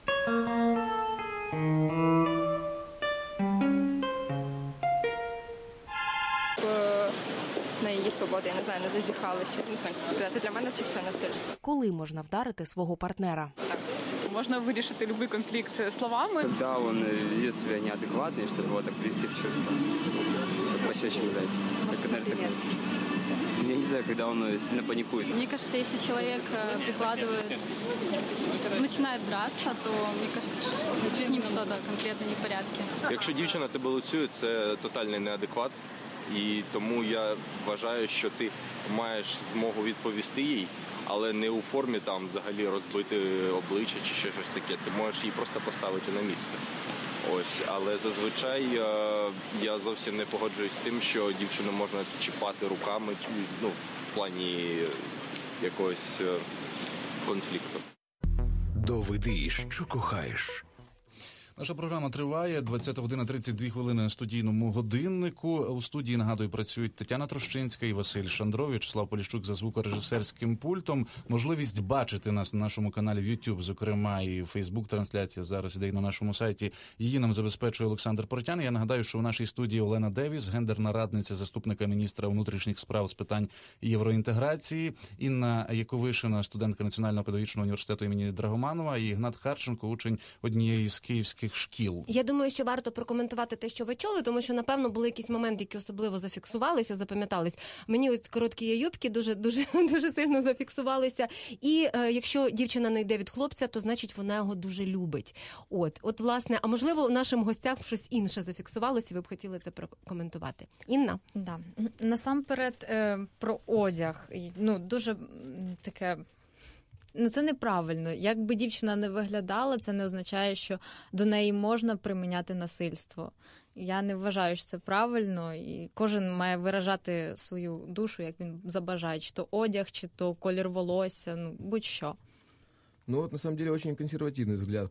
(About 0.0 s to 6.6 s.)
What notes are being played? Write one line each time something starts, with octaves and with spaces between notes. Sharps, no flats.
C#5
A#3
A#3
A4
G#4
D#3
E3
D5
D5
G3
C#4
C5
C#3
F5
A#4
G#5 A5 C6 F6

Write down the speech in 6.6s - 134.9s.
е, на її свободу, я не знаю, не зазіхалися. Не знаю, це сказати. Для мене це все насильство. Коли можна вдарити свого партнера? Так. можна вирішити будь-який конфлікт словами. Когда он ведет себя неадекватно, и чтобы его так привести в чувство. Как пощечину дать. Так, наверное, такой. Я не знаю, когда он сильно паникует. Мне кажется, если человек э, прикладывает, начинает драться, то мне кажется, что с ним что-то конкретно не в порядке. Якщо дівчина тебе лицює, це тотальний неадекват. І тому я вважаю, що ти маєш змогу відповісти їй, але не у формі там взагалі розбити обличчя чи ще щось таке. Ти можеш її просто поставити на місце. Ось, але зазвичай е, я зовсім не погоджуюсь з тим, що дівчину можна чіпати руками, ну, в плані якогось е, конфлікту. Доведи, що кохаєш. Наша програма триває 20 година 32 хвилини на студійному годиннику. У студії нагадую працюють Тетяна Трощинська і Василь Шандрович, Вячеслав Поліщук за звукорежисерським пультом. Можливість бачити нас на нашому каналі в YouTube, зокрема і Фейсбук трансляція зараз іде і на нашому сайті. Її нам забезпечує Олександр Портян. Я нагадаю, що у нашій студії Олена Девіс, гендерна радниця заступника міністра внутрішніх справ з питань євроінтеграції, Інна Яковишина, студентка Національного педагогічного університету імені Драгоманова, і Ігнат Харченко, учень однієї з київських шкіл. Я думаю, що варто прокоментувати те, що ви чули, тому що напевно були якісь моменти, які особливо зафіксувалися, запам'ятались. Мені ось короткі юбки дуже дуже дуже сильно зафіксувалися. І е, якщо дівчина не йде від хлопця, то значить вона його дуже любить. От, от, власне, а можливо, нашим гостям щось інше зафіксувалося, ви б хотіли це прокоментувати. Інна, да насамперед е, про одяг. Ну дуже таке Ну, це неправильно. Якби дівчина не виглядала, це не означає, що до неї можна приміняти насильство. Я не вважаю, що це правильно, і кожен має виражати свою душу, як він забажає, чи то одяг, чи то колір волосся, ну будь-що. Ну вот на самом деле очень консервативный взгляд